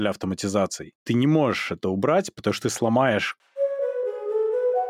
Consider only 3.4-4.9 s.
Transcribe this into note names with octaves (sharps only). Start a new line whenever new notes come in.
C#5
B4
G#4
A4
B4
F#5